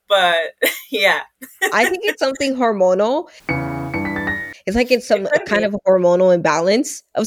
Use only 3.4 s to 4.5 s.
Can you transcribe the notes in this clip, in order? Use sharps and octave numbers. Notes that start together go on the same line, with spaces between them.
E2 C#3 E3 C#7
G2 E3 C#7
B6
A6
A#6